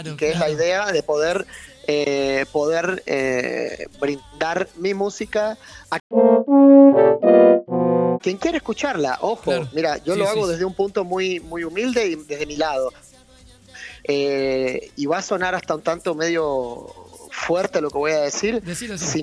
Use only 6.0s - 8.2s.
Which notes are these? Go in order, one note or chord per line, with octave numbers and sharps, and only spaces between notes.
A3 A#3 C5
C#4
A#2 C#3 G4 A4 C#5 D5
G3 A#3 B3 F4 B4 D#5
B2 F3 B3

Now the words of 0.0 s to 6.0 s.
que es la idea de poder, eh, poder eh, brindar mi música a